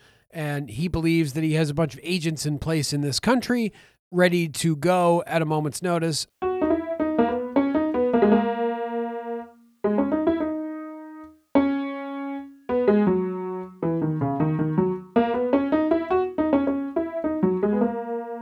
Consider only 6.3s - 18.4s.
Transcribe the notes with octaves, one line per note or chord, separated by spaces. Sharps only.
F#4
D#4
E4
D#4
A#3
B3
C#4
D#4
B3
A#3
G#3
A#3
G#3
C#4
D#4
E4
D#4
C#4
B3
G#3
F#3
E3
D#3
C#3
D#3
D#3
F#3
A#3
B3
C#4
D#4
E4
F#4
D#4
C#4
C#4
E4
D#4
F#3
G#3
B3
A#3